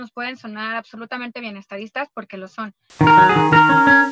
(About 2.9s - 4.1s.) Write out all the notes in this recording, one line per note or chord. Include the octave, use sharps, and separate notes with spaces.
D#3
A#4
F#3
G#4
D#3
D#3 A#4
C#4
C#4